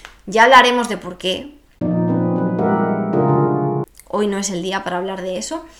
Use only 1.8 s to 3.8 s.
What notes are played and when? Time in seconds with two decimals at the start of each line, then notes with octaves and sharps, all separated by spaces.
1.81 A#2 F3 B3 D#4 D5
2.08 C4 C#4 B4
2.36 F#3 B4
2.58 G3 G#3 G4 A#4 E5 F#5
3.13 C#3 D4 F4 G#4 A#4
3.28 D3 F#4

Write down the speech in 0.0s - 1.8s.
Ya hablaremos de por qué.